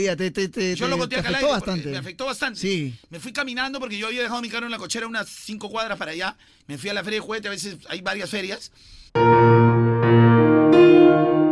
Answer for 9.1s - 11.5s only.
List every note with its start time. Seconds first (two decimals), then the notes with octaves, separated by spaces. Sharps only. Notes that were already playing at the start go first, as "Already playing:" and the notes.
9.15 A#2 A#4
9.32 A#2
9.50 A#2
9.68 A#2
9.86 A#3
10.03 A#2
10.20 A#3
10.37 D#3
10.56 D#3
10.72 D#3 F4
10.90 D#3
11.07 D#3
11.25 D#3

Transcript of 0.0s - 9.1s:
día, te, te, te, Yo te- lo conté te acá afectó bastante. Me afectó bastante. Sí. Me fui caminando porque yo había dejado mi carro en la cochera unas cinco cuadras para allá. Me fui a la feria de juguete, a veces hay varias ferias.